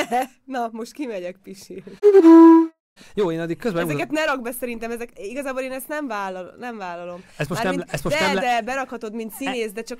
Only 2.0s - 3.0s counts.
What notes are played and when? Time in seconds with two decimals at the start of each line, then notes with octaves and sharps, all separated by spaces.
2.03 G#4
2.13 G4
2.22 E4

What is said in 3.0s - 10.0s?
jó, én addig közben... Ezeket ne rak be szerintem, ezek, igazából én ezt nem, vállal, nem vállalom. Ezt most nem, Mármint- ezt most de, nem le- de berakhatod, mint színész, de csak